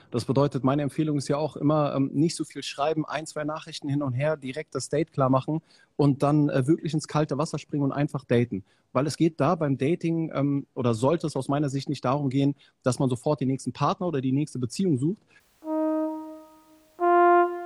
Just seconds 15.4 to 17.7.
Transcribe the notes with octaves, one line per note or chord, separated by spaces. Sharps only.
D#4
F4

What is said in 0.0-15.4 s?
Das bedeutet, meine Empfehlung ist ja auch immer, ähm, nicht so viel schreiben, ein, zwei Nachrichten hin und her, direkt das Date klar machen und dann äh, wirklich ins kalte Wasser springen und einfach daten. Weil es geht da beim Dating ähm, oder sollte es aus meiner Sicht nicht darum gehen, dass man sofort den nächsten Partner oder die nächste Beziehung sucht,